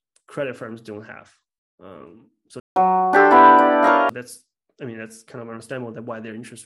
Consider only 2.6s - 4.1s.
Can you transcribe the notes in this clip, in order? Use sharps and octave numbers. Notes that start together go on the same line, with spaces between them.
F#3
D4 G4 A4 C6
B3 E4 D5
D5
A#4 C#5 D#5 F5